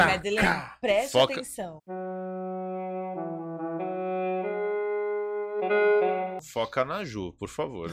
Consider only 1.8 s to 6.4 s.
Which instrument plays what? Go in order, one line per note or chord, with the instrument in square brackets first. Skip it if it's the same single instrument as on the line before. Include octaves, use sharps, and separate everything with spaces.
[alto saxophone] F#3
E3
E3
E3
F#3
G#3
F#3
G#3
F#3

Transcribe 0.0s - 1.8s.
Madeleine, cá. preste Foca- atenção.